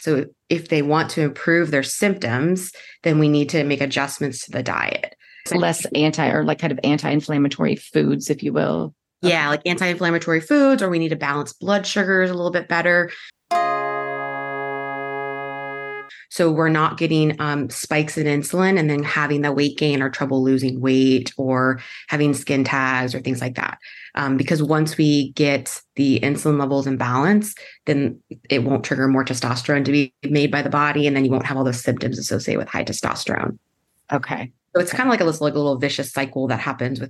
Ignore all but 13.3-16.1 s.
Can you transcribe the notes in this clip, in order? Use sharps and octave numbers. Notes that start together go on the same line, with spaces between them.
C#3 F4 G#4 D#5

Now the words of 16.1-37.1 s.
So we're not getting um, spikes in insulin and then having the weight gain or trouble losing weight or having skin tags or things like that. Um, because once we get the insulin levels in balance, then it won't trigger more testosterone to be made by the body. And then you won't have all those symptoms associated with high testosterone. Okay. So it's kind of like a little, like a little vicious cycle that happens with